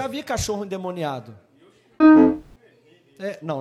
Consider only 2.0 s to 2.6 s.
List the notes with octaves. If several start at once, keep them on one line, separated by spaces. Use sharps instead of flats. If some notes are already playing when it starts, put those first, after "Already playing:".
Already playing: D#4
F2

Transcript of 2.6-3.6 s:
É, não,